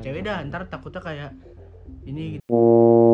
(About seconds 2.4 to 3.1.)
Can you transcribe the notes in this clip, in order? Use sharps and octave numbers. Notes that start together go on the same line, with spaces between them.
A#2